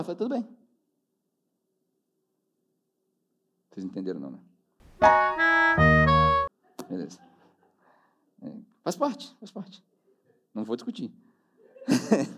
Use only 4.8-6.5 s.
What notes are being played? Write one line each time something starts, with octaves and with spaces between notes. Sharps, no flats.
F#4 D#5 G#5 A#5
E4
D#2 D#5
C#5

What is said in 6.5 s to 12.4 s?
Beleza. É, faz parte, faz parte. Não vou discutir.